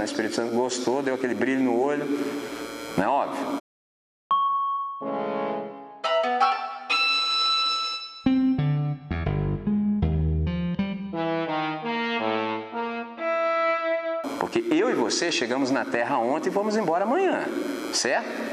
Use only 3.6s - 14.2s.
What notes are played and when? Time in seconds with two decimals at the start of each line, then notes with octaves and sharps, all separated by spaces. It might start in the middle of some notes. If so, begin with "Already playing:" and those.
4.31 C#6
5.02 C#3 E3 G#3 A3 C#4
6.04 B4 E5 A#5 B5
6.23 B3
6.40 G5 C#6 E6 F6
6.52 A5
6.90 E6
8.26 C4
8.58 D3
9.11 E2
9.26 G1
9.67 G#3
10.02 D#2
10.47 F3
10.79 G3
11.12 E3
11.47 D#3
11.83 A#3
12.19 A2
12.73 A#3
13.19 E4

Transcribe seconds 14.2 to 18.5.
Porque eu e você chegamos na terra ontem e vamos embora amanhã. Certo?